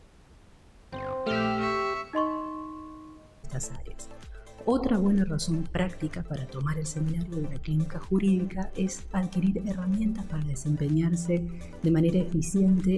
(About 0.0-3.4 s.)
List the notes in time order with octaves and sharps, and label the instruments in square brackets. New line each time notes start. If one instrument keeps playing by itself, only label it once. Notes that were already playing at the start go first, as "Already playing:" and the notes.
[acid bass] G1 [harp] C4
[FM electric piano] A#1 A3 [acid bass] G4 [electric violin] E5 F6
[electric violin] E5 C#6
[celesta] D#4 D#5 C6 C#6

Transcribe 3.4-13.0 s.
estas áreas. Otra buena razón práctica para tomar el seminario de la clínica jurídica es adquirir herramientas para desempeñarse de manera eficiente